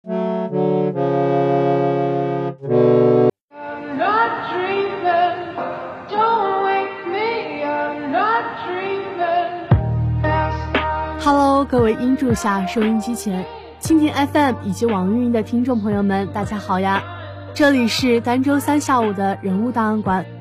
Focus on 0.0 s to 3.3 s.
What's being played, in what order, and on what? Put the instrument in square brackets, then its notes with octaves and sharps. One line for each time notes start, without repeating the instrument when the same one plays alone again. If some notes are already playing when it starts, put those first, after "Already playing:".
[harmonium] F#3 A3
D3 F#3
C#3 F3
C#3
B2 D3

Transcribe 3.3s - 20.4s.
Hello，各位音柱下收音机前，蜻蜓 FM 以及网易云的听众朋友们，大家好呀！这里是单周三下午的人物档案馆，